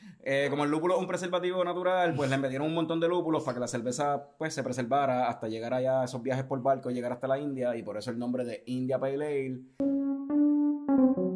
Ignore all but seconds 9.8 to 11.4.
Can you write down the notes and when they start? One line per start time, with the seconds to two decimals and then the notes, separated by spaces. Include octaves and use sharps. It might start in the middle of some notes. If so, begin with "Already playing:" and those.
Already playing: C#4
10.30 D4
10.88 C#4
10.98 C4
11.17 F#3